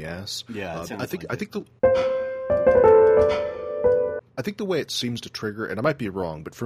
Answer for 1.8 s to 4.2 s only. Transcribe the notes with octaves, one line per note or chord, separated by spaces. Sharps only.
C5
D5
C5
B4
A4
D5
B4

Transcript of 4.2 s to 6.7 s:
I think the way it seems to trigger, and I might be wrong, but for